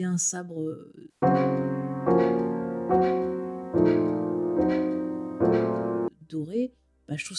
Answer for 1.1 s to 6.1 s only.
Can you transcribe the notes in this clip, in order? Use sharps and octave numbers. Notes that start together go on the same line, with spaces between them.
C#3 F#3 C4 F#4
F3 A#3 C#4 F#4
F#3 C4 F#4
A#2 F3 A3 D#4
F#3 C4 D#4
A#2 F#3 A3 C4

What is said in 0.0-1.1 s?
ait un sabre